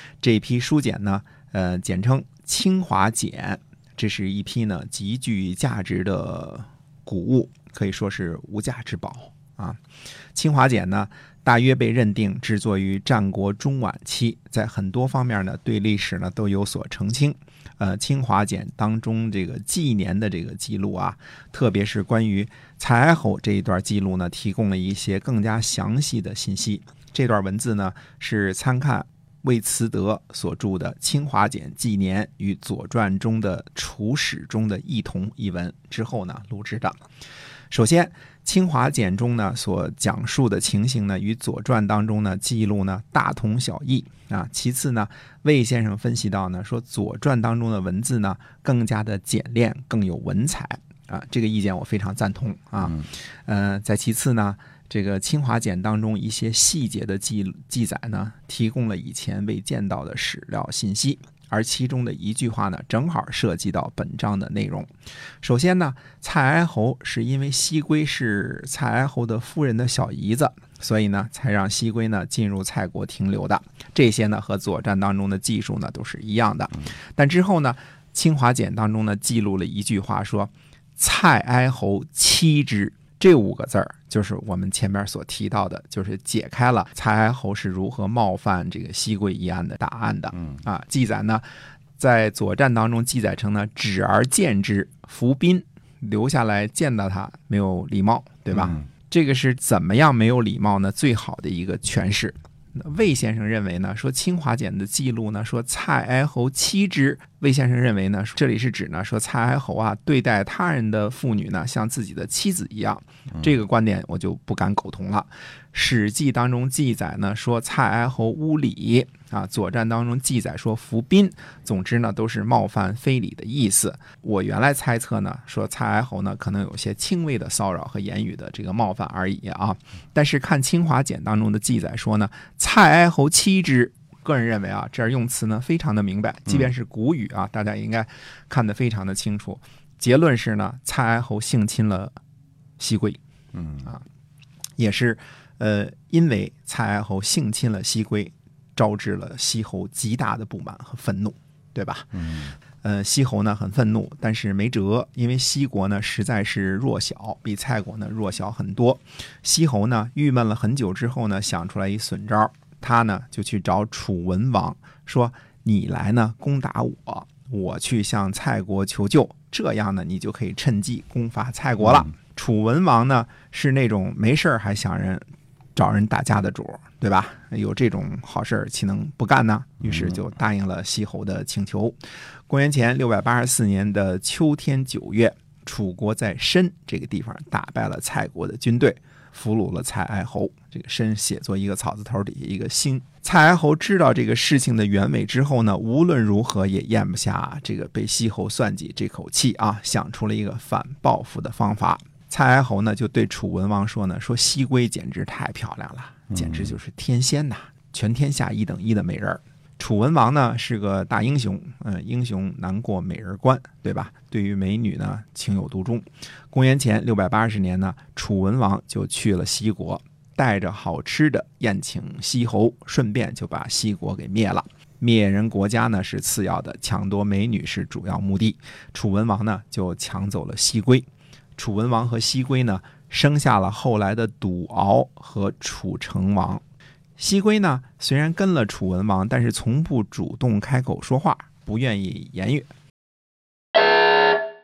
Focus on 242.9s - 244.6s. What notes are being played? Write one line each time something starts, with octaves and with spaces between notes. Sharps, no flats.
G#4 E5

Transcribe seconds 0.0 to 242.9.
这批书简呢，呃，简称清华简，这是一批呢极具价值的古物，可以说是无价之宝啊。清华简呢？大约被认定制作于战国中晚期，在很多方面呢，对历史呢都有所澄清。呃，清华简当中这个纪年的这个记录啊，特别是关于蔡侯这一段记录呢，提供了一些更加详细的信息。这段文字呢，是参看魏慈德所著的《清华简纪年与左传中的楚史中的异同》一文之后呢录制的。首先，《清华简》中呢所讲述的情形呢，与《左传》当中呢记录呢大同小异啊。其次呢，魏先生分析到呢，说《左传》当中的文字呢更加的简练，更有文采啊。这个意见我非常赞同啊。呃，在其次呢，这个《清华简》当中一些细节的记记载呢，提供了以前未见到的史料信息。而其中的一句话呢，正好涉及到本章的内容。首先呢，蔡哀侯是因为西归是蔡哀侯的夫人的小姨子，所以呢，才让西归呢进入蔡国停留的。这些呢，和左传当中的技术呢都是一样的。但之后呢，《清华简》当中呢记录了一句话，说蔡哀侯妻之。这五个字儿就是我们前面所提到的，就是解开了蔡哀侯是如何冒犯这个西贵一案的答案的。嗯啊，记载呢，在左传当中记载成呢，止而见之，伏宾，留下来见到他没有礼貌，对吧？这个是怎么样没有礼貌呢？最好的一个诠释。魏先生认为呢，说《清华简》的记录呢，说蔡哀侯妻之。魏先生认为呢，这里是指呢，说蔡哀侯啊，对待他人的妇女呢，像自己的妻子一样。这个观点我就不敢苟同了。《史记》当中记载呢，说蔡哀侯无礼啊，《左传》当中记载说服宾。总之呢，都是冒犯非礼的意思。我原来猜测呢，说蔡哀侯呢，可能有些轻微的骚扰和言语的这个冒犯而已啊。但是看《清华简》当中的记载说呢，蔡哀侯妻之。个人认为啊，这儿用词呢非常的明白，即便是古语啊，大家应该看得非常的清楚。结论是呢，蔡哀侯性侵了西归，嗯啊，也是呃，因为蔡哀侯性侵了西归，招致了西侯极大的不满和愤怒，对吧？嗯，呃，西侯呢很愤怒，但是没辙，因为西国呢实在是弱小，比蔡国呢弱小很多。西侯呢郁闷了很久之后呢，想出来一损招。他呢就去找楚文王说：“你来呢攻打我，我去向蔡国求救，这样呢你就可以趁机攻伐蔡国了。”楚文王呢是那种没事儿还想人找人打架的主，对吧？有这种好事儿岂能不干呢？于是就答应了西侯的请求。公元前六百八十四年的秋天九月，楚国在申这个地方打败了蔡国的军队。俘虏了蔡哀侯，这个“申”写作一个草字头底下一个“心”。蔡哀侯知道这个事情的原委之后呢，无论如何也咽不下这个被西侯算计这口气啊，想出了一个反报复的方法。蔡哀侯呢就对楚文王说呢：“说西归简直太漂亮了，简直就是天仙呐，全天下一等一的美人儿。”楚文王呢是个大英雄，嗯、英雄难过美人关，对吧？对于美女呢情有独钟。公元前六百八十年呢，楚文王就去了西国，带着好吃的宴请西侯，顺便就把西国给灭了。灭人国家呢是次要的，抢夺美女是主要目的。楚文王呢就抢走了西归。楚文王和西归呢生下了后来的赌敖和楚成王。西归呢虽然跟了楚文王，但是从不主动开口说话，不愿意言语。